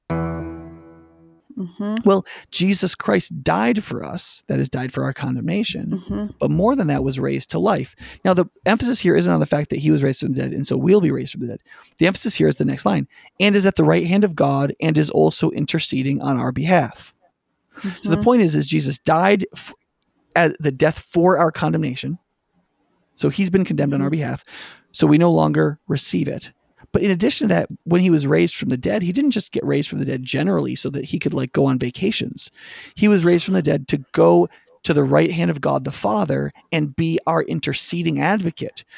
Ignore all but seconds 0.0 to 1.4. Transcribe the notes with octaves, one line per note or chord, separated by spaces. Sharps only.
E2 E3